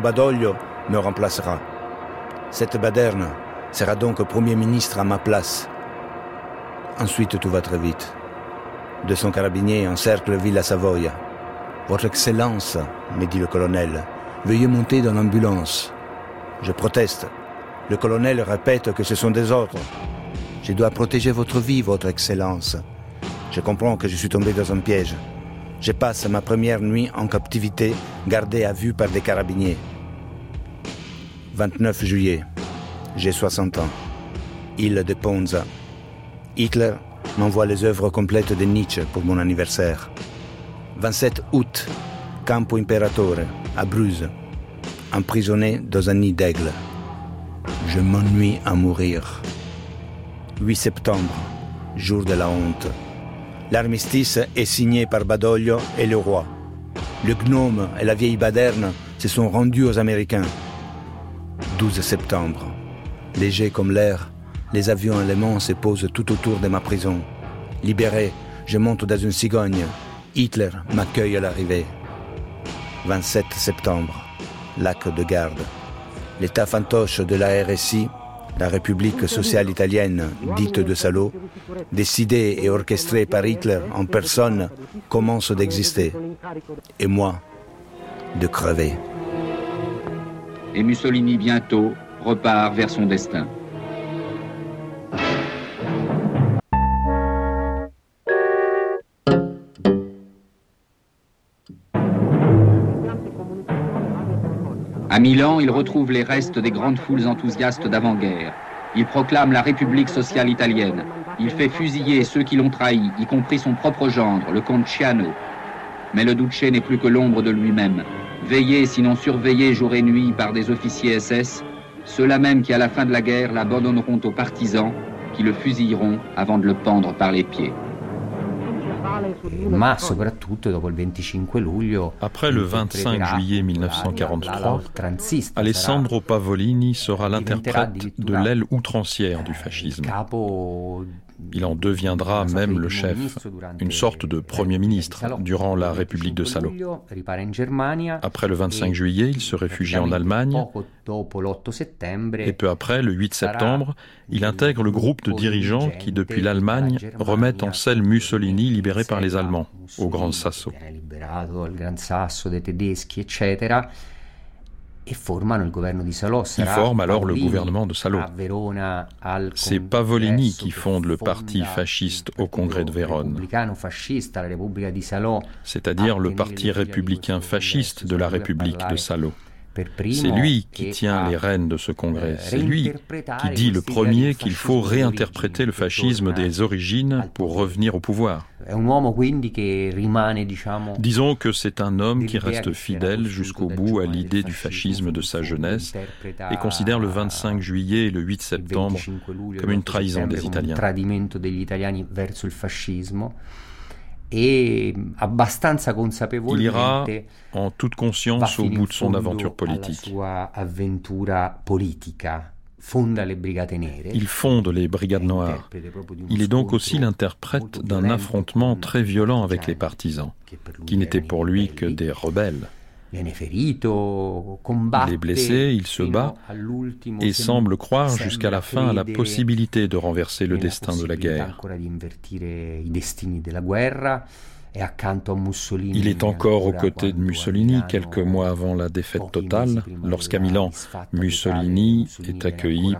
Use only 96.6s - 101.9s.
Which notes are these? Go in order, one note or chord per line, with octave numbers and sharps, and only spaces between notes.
C2 A5
C#4 A#4 D#5
F#4 G4 A#4 C#5 D#5 G#6
C#3 F3
G2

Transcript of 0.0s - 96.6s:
Badoglio me remplacera. Cette baderne sera donc Premier ministre à ma place. Ensuite, tout va très vite. De son carabinier encercle Villa Savoia. Votre Excellence, me dit le colonel, veuillez monter dans l'ambulance. Je proteste. Le colonel répète que ce sont des ordres. Je dois protéger votre vie, votre Excellence. Je comprends que je suis tombé dans un piège. Je passe ma première nuit en captivité, gardé à vue par des carabiniers. 29 juillet. J'ai 60 ans. Île de Ponza. Hitler m'envoie les œuvres complètes de Nietzsche pour mon anniversaire. 27 août, Campo Imperatore, à Bruges, emprisonné dans un nid d'aigle. Je m'ennuie à mourir. 8 septembre, jour de la honte. L'armistice est signé par Badoglio et le roi. Le gnome et la vieille baderne se sont rendus aux Américains. 12 septembre, léger comme l'air, les avions allemands se posent tout autour de ma prison. Libéré, je monte dans une cigogne. Hitler m'accueille à l'arrivée. 27 septembre, lac de garde. L'état fantoche de la RSI la République sociale italienne, dite de salaud, décidée et orchestrée par Hitler en personne, commence d'exister. Et moi, de crever. Et Mussolini bientôt repart vers son destin.